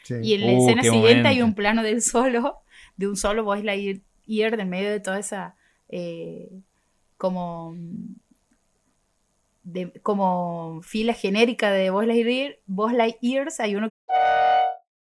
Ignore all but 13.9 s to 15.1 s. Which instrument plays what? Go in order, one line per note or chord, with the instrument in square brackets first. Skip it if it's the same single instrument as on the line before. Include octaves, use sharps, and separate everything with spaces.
[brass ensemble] A#4 D5 D#5 F5 F#5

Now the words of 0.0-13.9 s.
y en la uh, escena siguiente hay un plano del solo, de un solo Buzz Lightyear del medio de toda esa eh, como como fila genérica de Buzz Lightyear, Buzz Lightyears hay uno